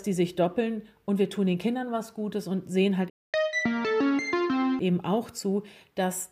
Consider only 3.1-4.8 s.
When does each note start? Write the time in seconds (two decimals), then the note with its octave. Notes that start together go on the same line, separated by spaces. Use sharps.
3.34 D#5
3.53 B6
3.65 A#3
3.85 A4
4.00 C#4
4.19 C7
4.33 F4
4.50 C4